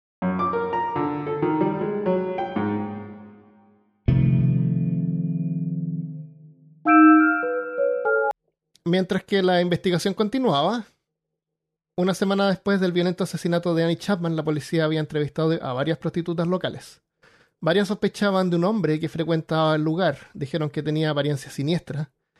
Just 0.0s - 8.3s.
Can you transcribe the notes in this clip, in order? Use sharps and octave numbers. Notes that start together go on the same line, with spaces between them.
F#2
D6
A#4
A#5
D3
A4
D#3
G3
G#3
F#3
G5
G#2
C3 D#3 F3 A3
D#4 F5 E6 G6 D7 E7
F6
B4
C#5
A4 G#5 F6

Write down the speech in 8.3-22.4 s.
mientras que la investigación continuaba, una semana después del violento asesinato de Annie Chapman, la policía había entrevistado a varias prostitutas locales. Varias sospechaban de un hombre que frecuentaba el lugar. Dijeron que tenía apariencia siniestra